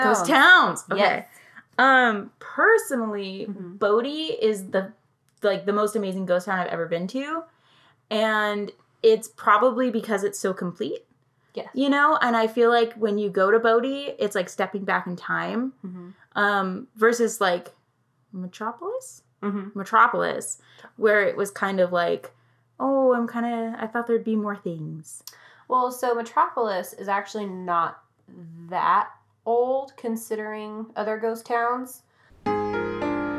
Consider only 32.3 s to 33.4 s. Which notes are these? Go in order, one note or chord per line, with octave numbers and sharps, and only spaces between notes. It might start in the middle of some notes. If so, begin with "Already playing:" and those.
G#2 G#4
F3 A#4
F3 D4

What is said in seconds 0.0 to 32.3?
Ghost towns. Okay. Yes. Um, personally, Mhm. Bodie is the like the most amazing ghost town I've ever been to, and it's probably because it's so complete. Yes. You know, and I feel like when you go to Bodie, it's like stepping back in time. Mhm. Um, versus like Metropolis. Mm-hmm. Metropolis, where it was kind of like, oh, I'm kind of, I thought there'd be more things. Well, so Metropolis is actually not that old considering other ghost towns.